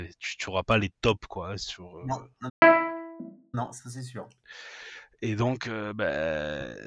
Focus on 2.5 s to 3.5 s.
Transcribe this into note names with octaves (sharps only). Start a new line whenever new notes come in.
E4